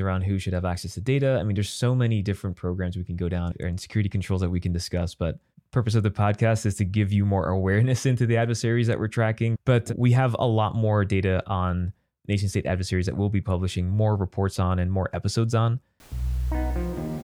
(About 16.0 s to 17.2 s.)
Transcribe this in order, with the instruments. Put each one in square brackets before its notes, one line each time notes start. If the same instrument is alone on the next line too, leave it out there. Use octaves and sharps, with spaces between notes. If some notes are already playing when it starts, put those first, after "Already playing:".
[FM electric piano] B1
[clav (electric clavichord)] B3 D#4
F3
D#2